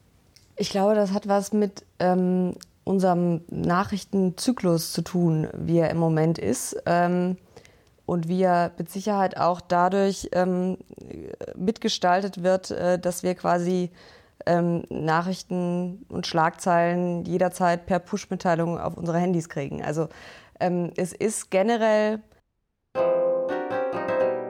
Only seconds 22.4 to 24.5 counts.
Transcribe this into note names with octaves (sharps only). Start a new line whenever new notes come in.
E3 F3 G#3 C4
D4 F#4 G4 A#4
C4 C#4 G4
F3 G3 D#4
D#4 E4 C5 E5
B2 G3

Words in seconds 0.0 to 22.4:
Ich glaube, das hat was mit ähm, unserem Nachrichtenzyklus zu tun, wie er im Moment ist. Ähm, und wie er mit Sicherheit auch dadurch ähm, mitgestaltet wird, äh, dass wir quasi ähm, Nachrichten und Schlagzeilen jederzeit per Push-Mitteilung auf unsere Handys kriegen. Also ähm, es ist generell,